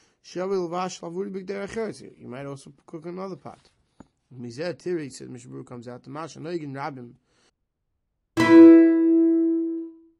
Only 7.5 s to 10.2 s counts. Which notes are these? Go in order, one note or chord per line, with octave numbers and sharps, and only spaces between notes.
E4 B4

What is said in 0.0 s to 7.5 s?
shavil vash lavuri big derech You might also cook another pot. Mizeh Tiri says Mishabur comes out the Masha Noigin Rabim